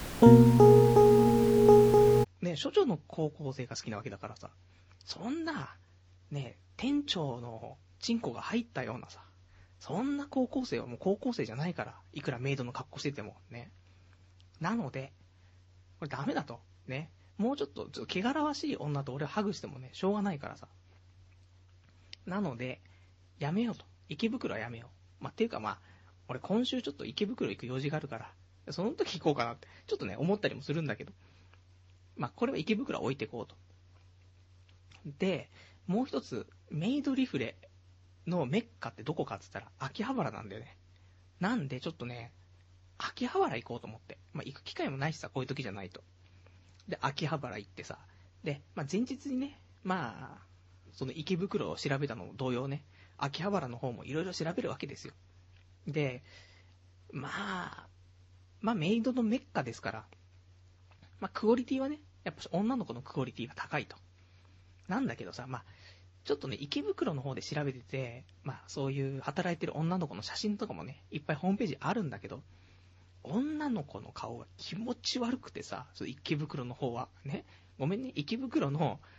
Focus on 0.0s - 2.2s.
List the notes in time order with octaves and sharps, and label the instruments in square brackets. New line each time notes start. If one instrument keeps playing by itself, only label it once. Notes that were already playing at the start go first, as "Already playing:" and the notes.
[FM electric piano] B2 A#3 A#4
G#4
G#4
G#4
G#4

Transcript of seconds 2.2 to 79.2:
ね、少女の高校生が好きなわけだからさ。そんな、ね、店長のチンコが入ったようなさ、そんな高校生はもう高校生じゃないから、いくらメイドの格好してても、ね。なので、これダメだと。ね。もうちょっと、ちょっと汚らわしい女と俺はハグしてもね、しょうがないからさ。なので、やめようと。池袋はやめよう。まあ、っていうかまあ、俺今週ちょっと池袋行く用事があるから、その時行こうかなって、ちょっとね、思ったりもするんだけど。まあ、これは池袋は置いてこうと。で、もう一つ、メイドリフレのメッカってどこかって言ったら、秋葉原なんだよね。なんで、ちょっとね、秋葉原行こうと思って。まあ、行く機会もないしさ、こういう時じゃないと。で、秋葉原行ってさ、で、まあ、前日にね、まあ、その池袋を調べたのも同様ね、秋葉原の方もいろいろ調べるわけですよ。で、まあ、まあメイドのメッカですから、まあクオリティはね、やっぱ女の子のクオリティが高いと。なんだけどさ、まあ、ちょっとね、池袋の方で調べてて、まあそういう働いてる女の子の写真とかもね、いっぱいホームページあるんだけど、女の子の顔が気持ち悪くてさ、そ池袋の方は、ね、ごめんね、池袋の、